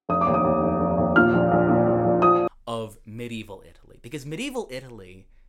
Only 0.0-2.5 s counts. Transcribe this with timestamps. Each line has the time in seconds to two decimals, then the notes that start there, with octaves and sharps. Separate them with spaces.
0.09 F1 D#6
0.21 D6
0.27 D#2
0.34 D#6
0.44 D#2
0.63 F1
0.80 F1
0.98 D#2
1.16 A#2 F6
1.34 A#1
1.52 A#1
1.68 A#2
1.87 A#1
2.05 A#1
2.22 F3 D#6